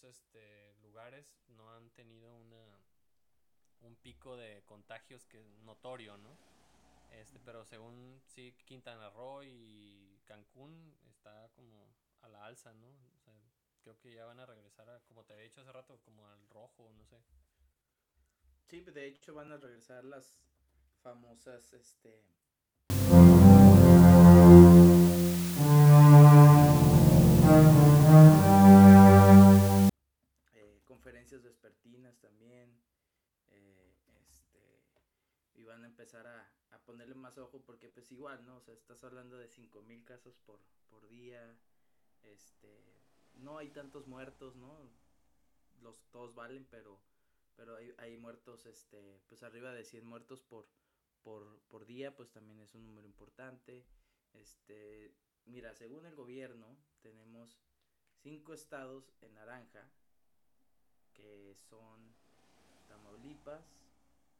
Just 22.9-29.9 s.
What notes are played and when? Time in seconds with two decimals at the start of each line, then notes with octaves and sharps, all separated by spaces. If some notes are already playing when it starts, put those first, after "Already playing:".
Already playing: G1 C3
23.10 F2 F3
23.40 G2 G3
23.71 F2 F3
25.57 D3
26.49 F1 D#2
27.42 D#3
27.73 D3
28.03 D#3
28.34 G2 G3